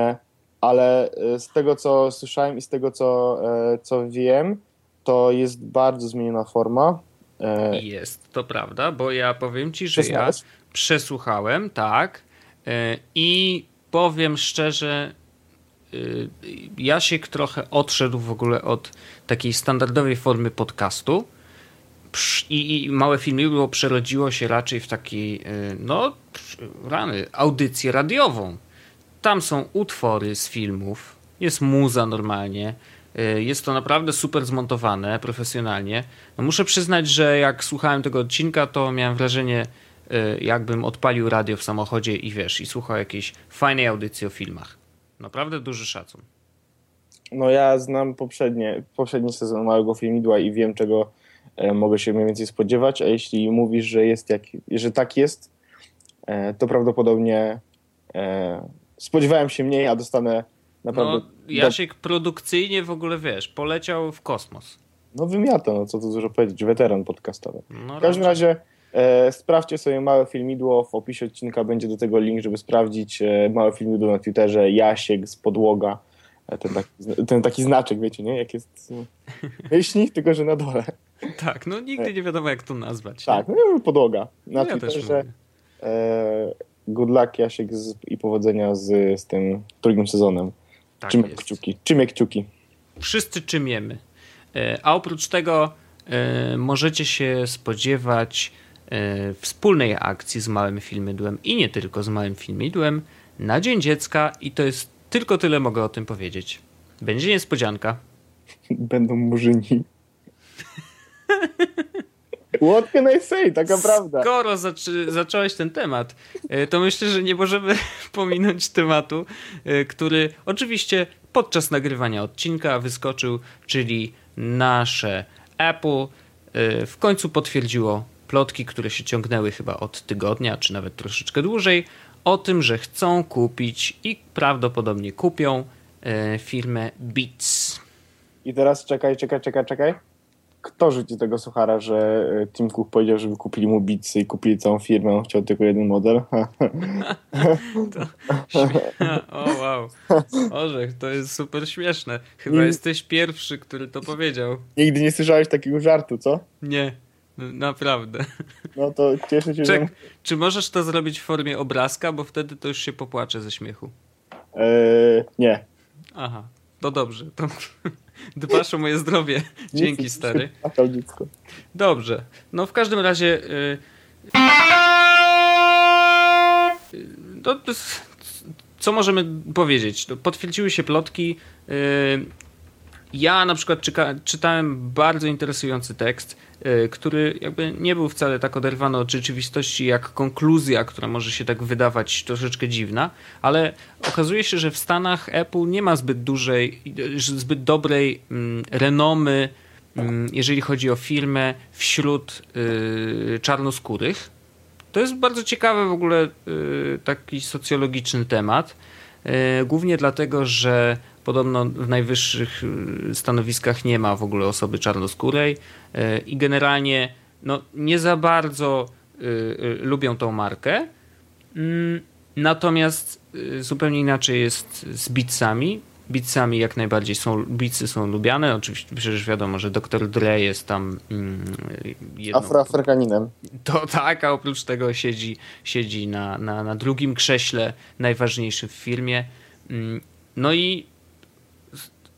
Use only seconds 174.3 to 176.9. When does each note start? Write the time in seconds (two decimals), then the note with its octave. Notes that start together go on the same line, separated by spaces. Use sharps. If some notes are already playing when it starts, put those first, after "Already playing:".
174.35 C4
174.48 D4
174.59 E4
174.70 F4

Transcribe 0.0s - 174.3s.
ale z tego, co słyszałem i z tego, co, co wiem, to jest bardzo zmieniona forma. Jest, to prawda, bo ja powiem ci, że ja przesłuchałem, tak. I powiem szczerze, y, Jasiek trochę odszedł w ogóle od takiej standardowej formy podcastu. I, i małe filmidło przerodziło się raczej w takiej, y, no, rany, audycję radiową. Tam są utwory z filmów, jest muza normalnie. y, Jest to naprawdę super zmontowane, profesjonalnie. No muszę przyznać, że jak słuchałem tego odcinka, to miałem wrażenie, jakbym odpalił radio w samochodzie i wiesz, i słuchał jakiejś fajnej audycji o filmach. Naprawdę duży szacun. No ja znam poprzednie, poprzedni sezon Małego Filmidła i wiem, czego e, mogę się mniej więcej spodziewać, a jeśli mówisz, że jest jak, że tak jest, e, to prawdopodobnie e, spodziewałem się mniej, a dostanę naprawdę... No, Jasiek produkcyjnie w ogóle, wiesz, poleciał w kosmos. No wymiata, no co tu dużo powiedzieć, weteran podcastowy. No, W każdym raczej. razie sprawdźcie sobie Małe Filmidło, w opisie odcinka będzie do tego link, żeby sprawdzić e, Małe Filmidło na Twitterze, Jasiek z podłoga, e, ten taki, ten taki znaczek, wiecie, nie? Jak jest no, myślnik, tylko że na dole. Tak, no nigdy nie wiadomo jak to nazwać. Tak, no ja mówię podłoga. Na ja też Twitterze e, good luck Jasiek z, i powodzenia z, z tym drugim sezonem. Tak Czym kciuki. Czym kciuki. Wszyscy czymiemy. E, A oprócz tego e, możecie się spodziewać e, wspólnej akcji z Małym Filmidłem i nie tylko z Małym Filmidłem na Dzień Dziecka i to jest tylko tyle mogę o tym powiedzieć. Będzie niespodzianka. Będą murzyni. What can I say? Taka prawda. Skoro zaczy, zacząłeś ten temat, e, to myślę, że nie możemy pominąć tematu, e, który oczywiście podczas nagrywania odcinka wyskoczył, czyli nasze Apple e, w końcu potwierdziło plotki, które się ciągnęły chyba od tygodnia, czy nawet troszeczkę dłużej, o tym, że chcą kupić i prawdopodobnie kupią e, firmę Beats. I teraz czekaj, czekaj, czekaj, czekaj. Kto rzuci tego suchara, że e, Tim Cook powiedział, żeby kupili mu Beatsy i kupili całą firmę, on chciał tylko jeden model? o wow, Orzech, to jest super śmieszne. Chyba Nie- jesteś pierwszy, który to powiedział. Nigdy nie słyszałeś takiego żartu, co? Nie, n- naprawdę. No to cieszę się, że... Czek, czy możesz to zrobić w formie obrazka, bo wtedy to już się popłaczę ze śmiechu. E, nie. Aha, to dobrze. To dbasz o moje zdrowie. Dzięki, stary. Dziecko. Dobrze. No w każdym razie, y,